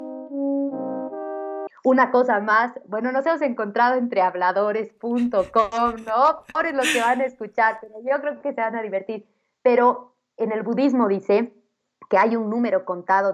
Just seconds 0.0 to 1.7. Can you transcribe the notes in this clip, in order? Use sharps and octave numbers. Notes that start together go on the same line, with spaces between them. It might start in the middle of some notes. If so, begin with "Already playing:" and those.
Already playing: C4 D#4
C#4
C#3 G3 A#3 C4 D#4
D#4 G4